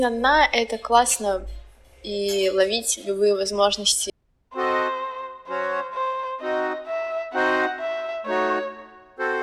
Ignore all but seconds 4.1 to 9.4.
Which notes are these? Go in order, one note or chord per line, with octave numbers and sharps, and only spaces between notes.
C4 F#4 A4 C5 D#5
F#3 C#4 F#4 C5 C#5
C5
C4 D#4 F#4 D#5
E5
C4 D#4 F#4 C5 D#5 F#5
E5
A3 D#4 F#4 C#5
C4 F#4 A4 C5